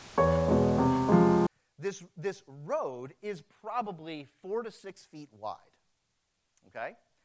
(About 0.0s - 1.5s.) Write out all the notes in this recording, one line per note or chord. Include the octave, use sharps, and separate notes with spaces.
E2 C#5 C#6
B2 G#3
C3
F3 G#3